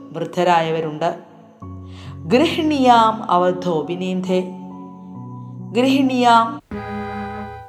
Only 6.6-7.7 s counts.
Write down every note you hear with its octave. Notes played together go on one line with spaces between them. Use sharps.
A1 D#2 G#3 G#4 B4 G5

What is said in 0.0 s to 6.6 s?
വൃദ്ധരായവരുണ്ട് ഗൃഹിണിയാം അവർ ധോബിനേം ഥേ ഗൃഹിണിയാം